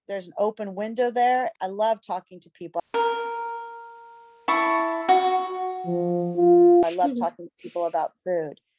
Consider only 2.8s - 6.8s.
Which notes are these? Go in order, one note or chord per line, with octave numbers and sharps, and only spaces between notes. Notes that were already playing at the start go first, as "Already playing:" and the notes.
A#4
E4 A5 C#6
F#4
F3
F4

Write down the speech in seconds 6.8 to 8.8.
I love talking to people about food.